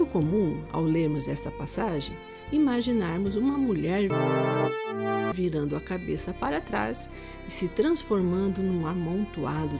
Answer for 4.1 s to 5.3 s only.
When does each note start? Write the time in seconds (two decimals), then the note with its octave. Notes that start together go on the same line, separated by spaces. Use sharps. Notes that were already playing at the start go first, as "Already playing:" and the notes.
Already playing: C3 D#3 G3 A4
4.86 A2 A3 G4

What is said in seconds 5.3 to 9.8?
virando a cabeça para trás e se transformando num amontoado